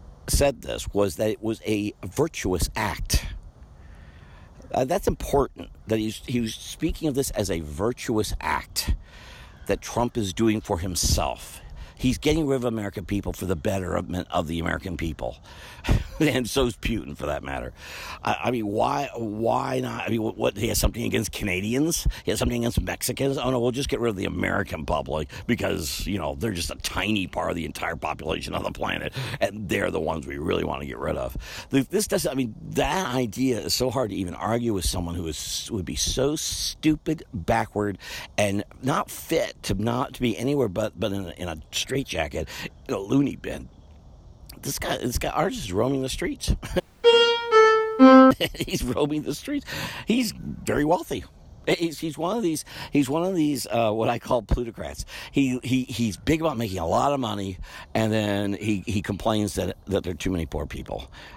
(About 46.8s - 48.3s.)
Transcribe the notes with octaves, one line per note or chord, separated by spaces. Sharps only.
A#4
A4
C4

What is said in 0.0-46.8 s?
said this was that it was a virtuous act uh, that's important that he's, he was speaking of this as a virtuous act that Trump is doing for himself. He's getting rid of American people for the betterment of the American people. and so's Putin, for that matter. I, I, mean, why? Why not? I mean, what, what? He has something against Canadians? He has something against Mexicans? Oh no, we'll just get rid of the American public because you know they're just a tiny part of the entire population on the planet, and they're the ones we really want to get rid of. This doesn't. I mean, that idea is so hard to even argue with someone who is would be so stupid, backward, and not fit to not to be anywhere but but in a, in a straitjacket, in a loony bin this guy, this guy artist is roaming the streets.